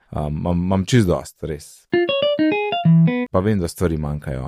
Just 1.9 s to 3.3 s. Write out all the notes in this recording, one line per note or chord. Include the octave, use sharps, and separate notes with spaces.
F4
C#5
D5
D#4
G#4
F5
E3
B3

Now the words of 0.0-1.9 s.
Um, Imam čist dost, res.